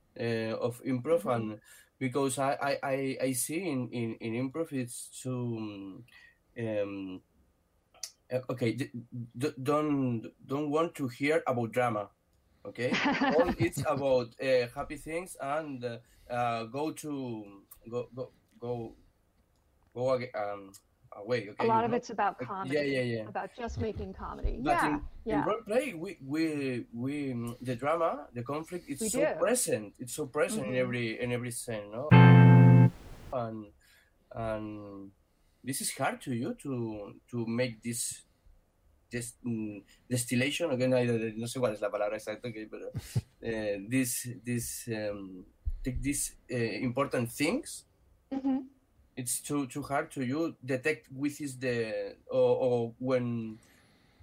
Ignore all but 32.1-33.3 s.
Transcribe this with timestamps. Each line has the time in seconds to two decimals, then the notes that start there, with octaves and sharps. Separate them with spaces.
32.11 B2 F3 C4 A4